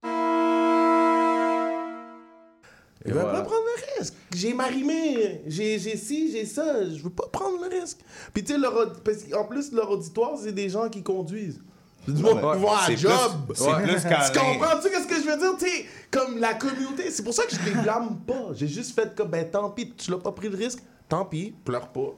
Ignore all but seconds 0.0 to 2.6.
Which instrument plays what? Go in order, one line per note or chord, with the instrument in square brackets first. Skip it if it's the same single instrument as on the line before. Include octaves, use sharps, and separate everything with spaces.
[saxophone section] A#3 E4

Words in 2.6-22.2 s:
Il veut voilà. pas prendre le risque. J'ai marimé, j'ai ci, j'ai ça, je veux pas prendre le risque. Puis tu sais, qu'en plus, leur auditoire, c'est des gens qui conduisent. C'est du monde Ouais, job. plus- c'est Ouais. plus Tu comprends-tu qu'est-ce que je veux dire? Comme la communauté, c'est pour ça que je les blâme pas. J'ai juste fait comme, ben tant pis, tu l'as pas pris le risque, tant pis, pleure pas.